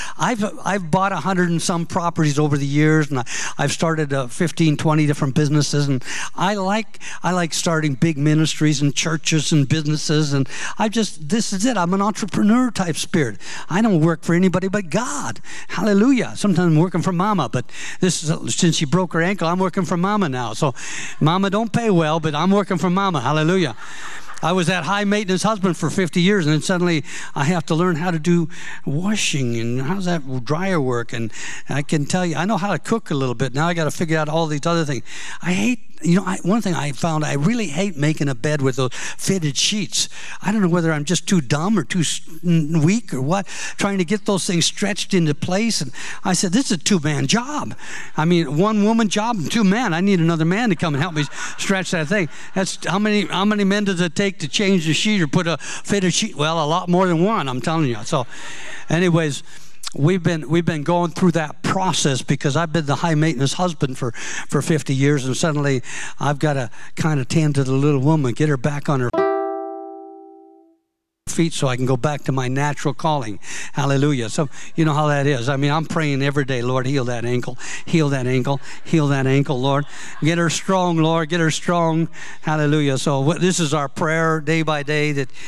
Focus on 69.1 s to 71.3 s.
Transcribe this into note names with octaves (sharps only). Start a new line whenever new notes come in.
E4 G4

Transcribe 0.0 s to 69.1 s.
I've, I've bought a hundred and some properties over the years, and I've started uh, 15, 20 different businesses, and I like, I like starting big ministries and churches and businesses, and I just, this is it. I'm an entrepreneur type spirit. I don't work for anybody but God. Hallelujah. Sometimes I'm working for mama, but this is, since she broke her ankle, I'm working for mama now. So mama don't pay well, but I'm working for mama mama. Hallelujah. I was that high maintenance husband for 50 years, and then suddenly I have to learn how to do washing and how's that dryer work. And I can tell you, I know how to cook a little bit. Now I got to figure out all these other things. I hate you know, I, one thing I found, I really hate making a bed with those fitted sheets. I don't know whether I'm just too dumb or too weak or what, trying to get those things stretched into place. And I said, this is a two man job. I mean, one woman job and two men. I need another man to come and help me stretch that thing. That's how many, how many men does it take to change the sheet or put a fitted sheet? Well, a lot more than one, I'm telling you. So, anyways, we've been we've been going through that process because I've been the high maintenance husband for for 50 years and suddenly I've got to kind of tend to the little woman get her back on her